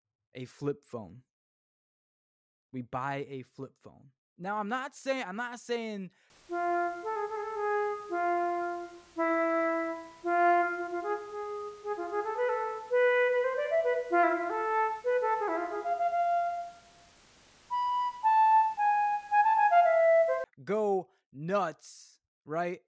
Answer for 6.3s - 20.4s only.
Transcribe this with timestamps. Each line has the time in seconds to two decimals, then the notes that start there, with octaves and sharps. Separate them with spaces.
6.49 F4
7.03 A4
7.16 G#4
7.29 A4
7.36 G#4
7.43 A4
7.56 G#4
8.09 F4
9.16 E4
10.23 F4
10.77 F4
10.90 F4
11.03 G#4
11.30 G#4
11.83 G#4
11.97 F4
12.10 G#4
12.24 A4
12.36 B4
12.49 A4
12.90 B4
13.32 B4
13.44 C5
13.57 D5
13.70 E5
13.84 B4
14.10 F4
14.23 E4
14.37 F4
14.50 A4
15.04 B4
15.21 A4
15.40 G#4
15.48 E4
15.57 F4
15.70 G#4
15.83 F5
15.97 F5
16.10 F5
17.71 B5
18.23 A5
18.77 G#5
19.31 G#5
19.44 A5
19.57 G#5
19.71 F5
19.85 E5
20.28 C5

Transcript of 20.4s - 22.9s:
go nuts, right?